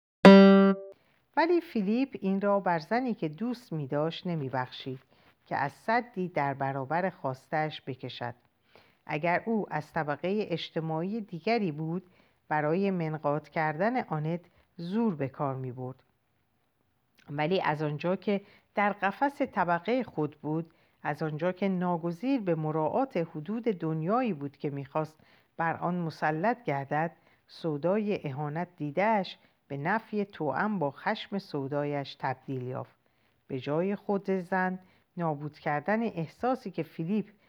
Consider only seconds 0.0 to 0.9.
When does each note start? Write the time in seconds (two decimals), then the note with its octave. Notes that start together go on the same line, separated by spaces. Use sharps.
0.25 G3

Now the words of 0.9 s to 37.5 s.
ولی فیلیپ این را بر زنی که دوست می داشت که از صدی در برابر خواستش بکشد اگر او از طبقه اجتماعی دیگری بود برای منقاط کردن آنت زور به کار می برد. ولی از آنجا که در قفس طبقه خود بود از آنجا که ناگزیر به مراعات حدود دنیایی بود که می‌خواست بر آن مسلط گردد سودای اهانت دیدهش به نفی توأم با خشم سودایش تبدیل یافت به جای خود زن نابود کردن احساسی که فیلیپ